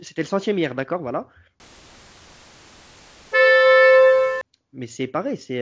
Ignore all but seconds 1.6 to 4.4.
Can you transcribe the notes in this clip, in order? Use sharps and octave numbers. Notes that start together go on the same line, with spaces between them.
A4 C5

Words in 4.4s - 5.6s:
Mais c'est pareil, c'est.